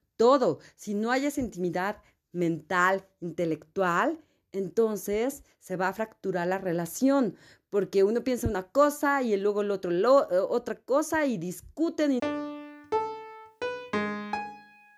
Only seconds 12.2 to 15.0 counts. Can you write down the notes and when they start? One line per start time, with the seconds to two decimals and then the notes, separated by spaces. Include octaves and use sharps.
12.22 D4
12.92 A4
13.62 B4
13.93 G#3
14.33 G#5